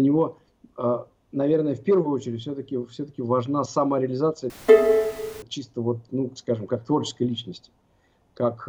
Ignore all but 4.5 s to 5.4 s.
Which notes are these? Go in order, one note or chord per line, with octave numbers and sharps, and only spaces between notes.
G#4 A4 E5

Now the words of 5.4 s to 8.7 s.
чисто вот, ну, скажем, как творческой личности, как